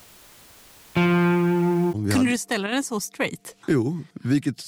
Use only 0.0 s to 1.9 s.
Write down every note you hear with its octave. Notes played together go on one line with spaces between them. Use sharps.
F3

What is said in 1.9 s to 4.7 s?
Kunde hade... du ställa det så straight? Jo, vilket